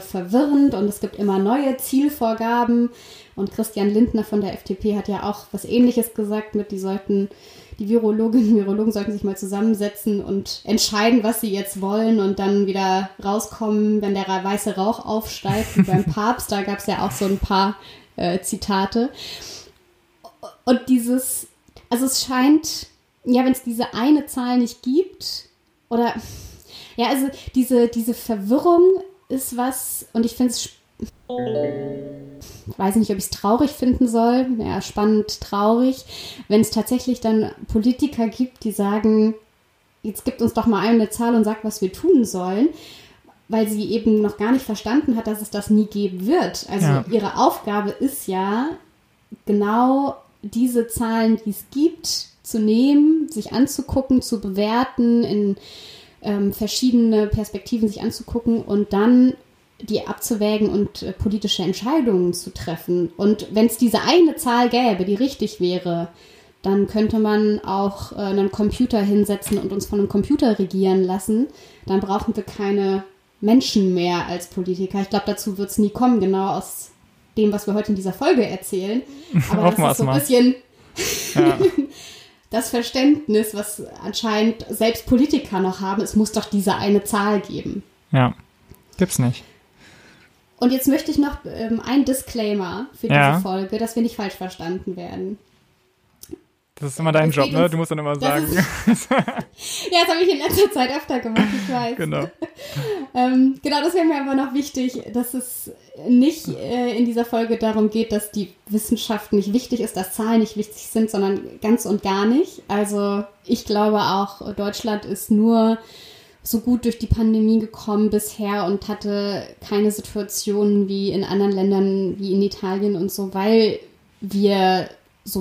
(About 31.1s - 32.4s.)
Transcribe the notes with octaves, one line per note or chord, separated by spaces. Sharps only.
B3
B2
A3
D4
C#3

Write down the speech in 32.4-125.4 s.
weiß nicht, ob ich es traurig finden soll, ja, spannend traurig, wenn es tatsächlich dann Politiker gibt, die sagen, jetzt gibt uns doch mal eine Zahl und sagt, was wir tun sollen, weil sie eben noch gar nicht verstanden hat, dass es das nie geben wird. Also ja. ihre Aufgabe ist ja, genau diese Zahlen, die es gibt, zu nehmen, sich anzugucken, zu bewerten, in ähm, verschiedene Perspektiven sich anzugucken und dann die abzuwägen und äh, politische Entscheidungen zu treffen. Und wenn es diese eine Zahl gäbe, die richtig wäre, dann könnte man auch äh, einen Computer hinsetzen und uns von einem Computer regieren lassen. Dann brauchen wir keine Menschen mehr als Politiker. Ich glaube, dazu wird es nie kommen, genau aus dem, was wir heute in dieser Folge erzählen. Aber das ist so ein bisschen ja. das Verständnis, was anscheinend selbst Politiker noch haben. Es muss doch diese eine Zahl geben. Ja, gibt's nicht. Und jetzt möchte ich noch ähm, ein Disclaimer für diese ja. Folge, dass wir nicht falsch verstanden werden. Das ist immer dein Job, ne? Du musst dann immer sagen. Ist, ja, das habe ich in letzter Zeit öfter gemacht, ich weiß. Genau. ähm, genau, das wäre mir aber noch wichtig, dass es nicht äh, in dieser Folge darum geht, dass die Wissenschaft nicht wichtig ist, dass Zahlen nicht wichtig sind, sondern ganz und gar nicht. Also ich glaube auch, Deutschland ist nur so gut durch die Pandemie gekommen bisher und hatte keine Situationen wie in anderen Ländern, wie in Italien und so, weil wir so